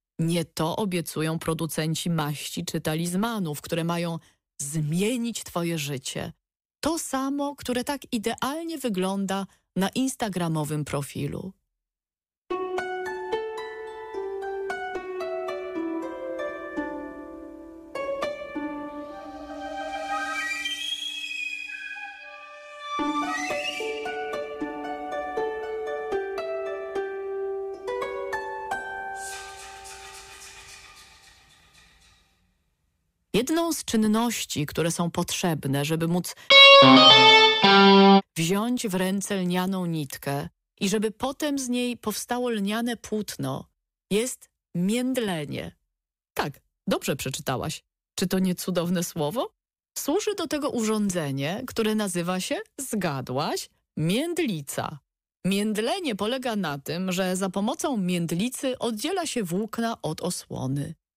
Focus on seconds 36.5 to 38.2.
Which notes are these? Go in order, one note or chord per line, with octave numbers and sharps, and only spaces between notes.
C#5
C3
D#5
A4
G3